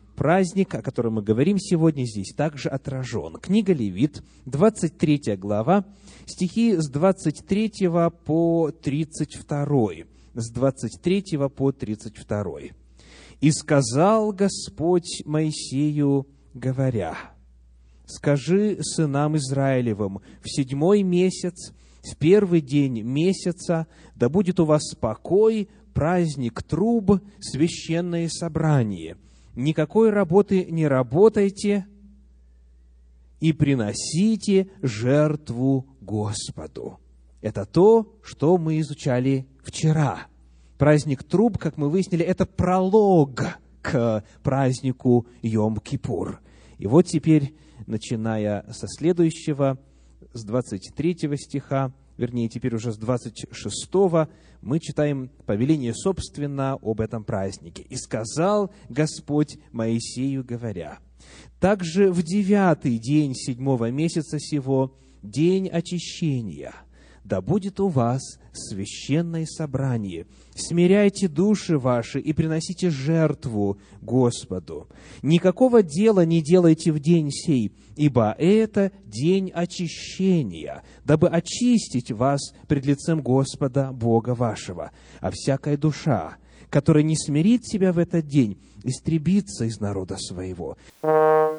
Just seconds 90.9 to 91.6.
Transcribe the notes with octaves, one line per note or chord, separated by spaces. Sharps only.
D#3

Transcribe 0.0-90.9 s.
праздник, о котором мы говорим сегодня, здесь также отражен. Книга Левит, 23 глава, стихи с 23 по 32. С 23 по 32. «И сказал Господь Моисею, говоря, скажи сынам Израилевым, в седьмой месяц, в первый день месяца, да будет у вас покой, праздник труб, священное собрание. Никакой работы не работайте и приносите жертву Господу. Это то, что мы изучали вчера. Праздник труб, как мы выяснили, это пролог к празднику Йом-Кипур. И вот теперь начиная со следующего, с 23 стиха, вернее, теперь уже с 26, мы читаем повеление, собственно, об этом празднике. «И сказал Господь Моисею, говоря, «Также в девятый день седьмого месяца сего, день очищения, да будет у вас священное собрание. Смиряйте души ваши и приносите жертву Господу. Никакого дела не делайте в день сей, ибо это день очищения, дабы очистить вас пред лицем Господа Бога вашего. А всякая душа, которая не смирит себя в этот день, истребится из народа своего.